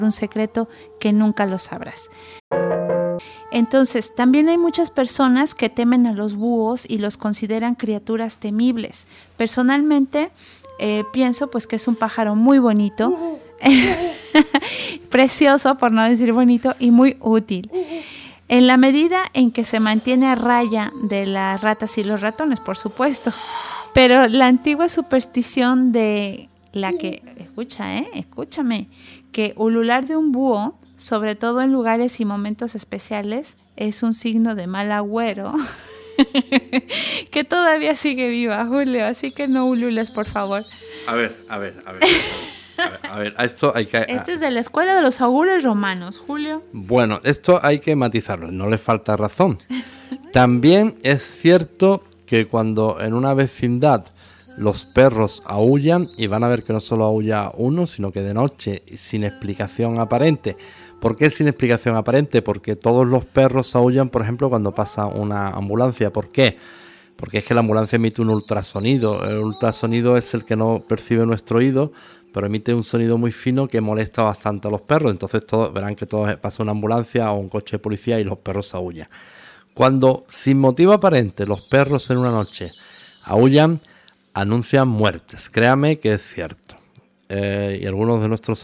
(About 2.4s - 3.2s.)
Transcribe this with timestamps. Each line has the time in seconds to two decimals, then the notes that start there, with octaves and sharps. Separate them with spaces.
2.51 F3 A#4 C#5
2.70 F3 C5 D#5
2.89 F3 C5 D#5